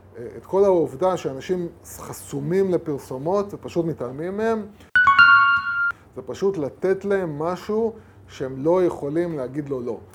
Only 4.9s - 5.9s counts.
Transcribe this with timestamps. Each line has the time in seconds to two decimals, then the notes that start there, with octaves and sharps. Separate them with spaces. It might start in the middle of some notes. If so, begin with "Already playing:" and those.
4.95 F#6
5.07 C#6
5.19 F6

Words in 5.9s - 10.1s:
זה פשוט לתת להם משהו שהם לא יכולים להגיד לו לא.